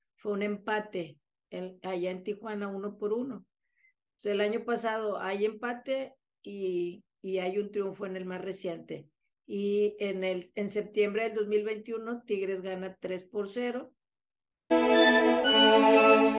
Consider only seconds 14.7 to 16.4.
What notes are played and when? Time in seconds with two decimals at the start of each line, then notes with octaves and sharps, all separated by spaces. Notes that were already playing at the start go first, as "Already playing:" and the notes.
Already playing: B3 E4 A4
14.94 A6
15.45 A3 C#4 A4 F#6
15.97 E6